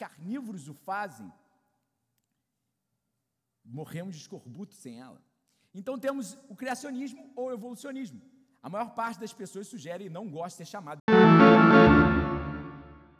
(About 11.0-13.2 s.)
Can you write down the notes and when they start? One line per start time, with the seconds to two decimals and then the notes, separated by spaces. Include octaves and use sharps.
11.08 F#3 A3
11.24 E3
11.39 A3 C#4 F4
11.55 E3
11.71 A3 C#4 F4
11.86 D2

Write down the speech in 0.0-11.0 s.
carnívoros o fazem. Morremos de escorbuto sem ela. Então temos o criacionismo ou o evolucionismo. A maior parte das pessoas sugere e não gosta de ser chamado